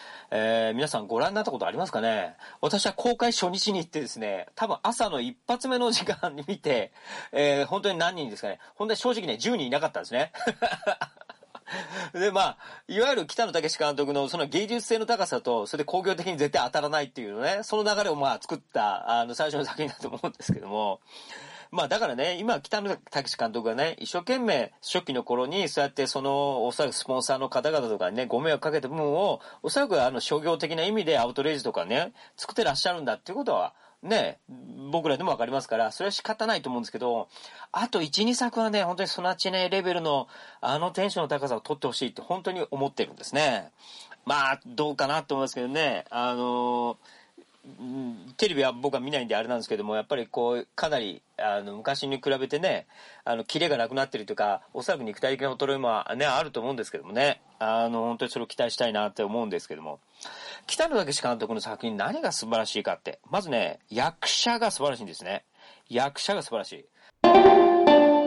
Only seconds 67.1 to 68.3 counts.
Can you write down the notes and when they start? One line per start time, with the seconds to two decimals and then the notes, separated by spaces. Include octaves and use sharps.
67.24 F4
67.35 G4
67.46 F4
67.87 D4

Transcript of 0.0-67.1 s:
えー、皆さんご覧になったことありますかね？私は公開初日に行ってですね、多分朝の一発目の時間に見て、えー、本当に何人ですかね？本当に正直ね、10人いなかったんですね。で、まあ、いわゆる北野武監督のその芸術性の高さと、それで工業的に絶対当たらないっていうのね、その流れをまあ作った、あの、最初の作品だと思うんですけども、まあだからね、今北野武監督がね、一生懸命初期の頃にそうやってその、おそらくスポンサーの方々とかにね、ご迷惑かけた部分を、おそらくあの商業的な意味でアウトレイジとかね、作ってらっしゃるんだっていうことは、ね、僕らでもわかりますから、それは仕方ないと思うんですけど、あと1、2作はね、本当にソナチネレベルの、あのテンションの高さを取ってほしいって本当に思ってるんですね。まあ、どうかなと思いますけどね、あのーテレビは僕は見ないんであれなんですけども、やっぱりこう、かなり、あの、昔に比べてね、あの、キレがなくなってるというか、おそらく肉体的な衰えもね、あると思うんですけどもね、あの、本当にそれを期待したいなって思うんですけども、北野武監督の作品何が素晴らしいかって、まずね、役者が素晴らしいんですね。役者が素晴らしい。